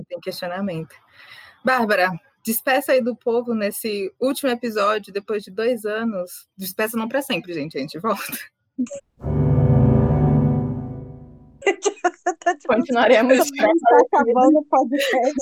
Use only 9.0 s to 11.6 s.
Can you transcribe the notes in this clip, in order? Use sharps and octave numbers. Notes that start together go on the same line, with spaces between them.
G#1 D2 C3 B3